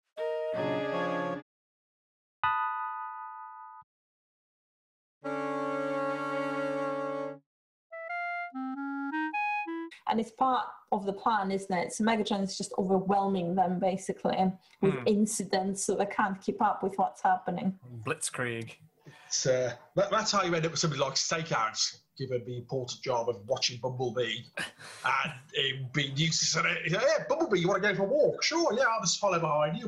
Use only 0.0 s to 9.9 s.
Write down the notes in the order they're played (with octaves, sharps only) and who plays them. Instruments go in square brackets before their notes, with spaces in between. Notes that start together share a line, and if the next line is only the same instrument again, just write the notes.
[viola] A#4 [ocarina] D#5
[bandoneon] A#2 F#3 [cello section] C#3 D4 [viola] G#4
[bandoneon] F3 C#5
[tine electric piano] A5 B5 D#6 F#6
[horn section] D3 C#4
[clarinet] E5
F5
C4
C#4
D#4
G#5
E4